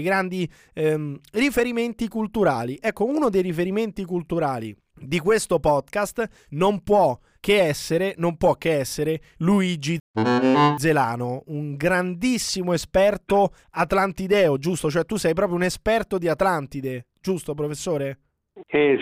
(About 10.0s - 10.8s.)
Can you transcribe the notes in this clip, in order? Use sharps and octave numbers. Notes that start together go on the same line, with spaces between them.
A2
B2
C3
D3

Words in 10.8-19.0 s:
Zelano, un grandissimo esperto atlantideo, giusto? Cioè tu sei proprio un esperto di Atlantide, giusto professore? Eh